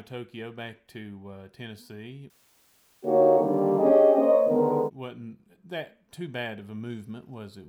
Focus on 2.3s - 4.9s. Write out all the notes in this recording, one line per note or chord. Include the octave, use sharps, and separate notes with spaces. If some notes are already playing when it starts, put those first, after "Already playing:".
D3 A#3 D#4 F#4 G4 C#5
D3 D#3 G3 A#3 D4 G4
C#4 D4 G4 G#4 D#5
A#3 C5 C#5 D#5
D3 D#3 G#3 B3 A#4